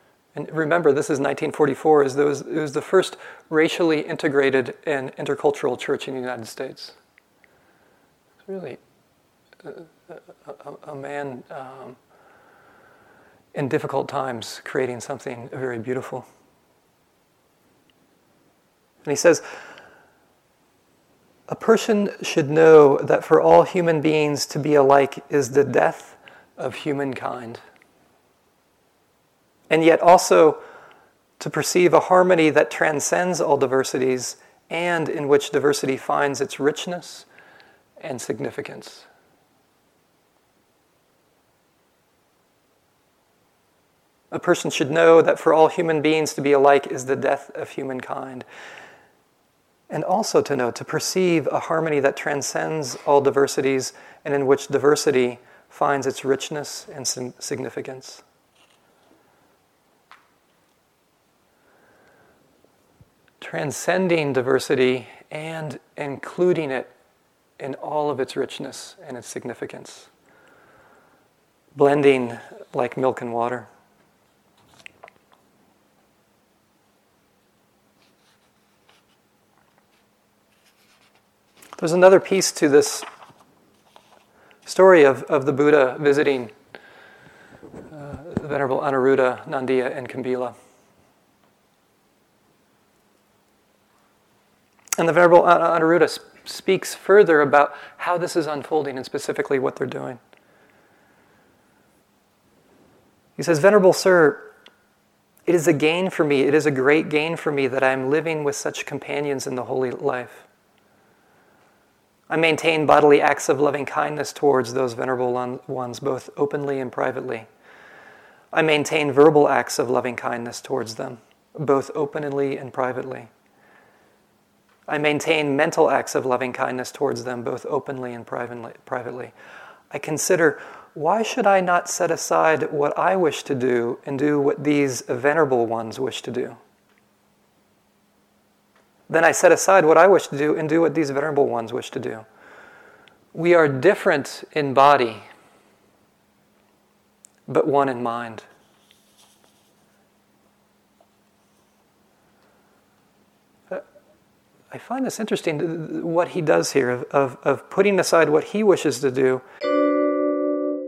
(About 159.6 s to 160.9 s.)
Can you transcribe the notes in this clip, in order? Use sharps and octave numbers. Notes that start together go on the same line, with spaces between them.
D4 F#4 B4 C5 D5